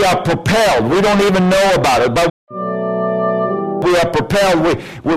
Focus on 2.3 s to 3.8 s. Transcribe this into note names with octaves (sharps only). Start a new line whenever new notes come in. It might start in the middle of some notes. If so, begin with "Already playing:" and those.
B2 F#3 A3 D5
E2 B2 G3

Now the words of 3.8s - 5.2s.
we are propelled. We,